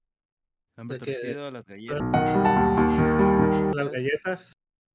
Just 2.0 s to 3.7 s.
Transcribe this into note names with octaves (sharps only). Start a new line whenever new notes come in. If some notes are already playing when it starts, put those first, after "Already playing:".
Already playing: B1
D#3 D#5 F#5
G3
F#5 A5
D#2
D#2
D#3
G3
D#3